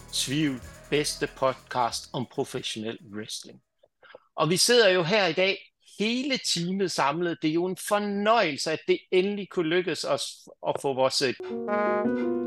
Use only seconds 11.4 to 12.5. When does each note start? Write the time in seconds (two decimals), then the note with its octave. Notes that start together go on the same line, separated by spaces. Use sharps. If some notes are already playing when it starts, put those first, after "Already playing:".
Already playing: F#4
11.49 A#3
11.68 G#3 A#3
11.86 F#4
12.05 B3
12.22 F4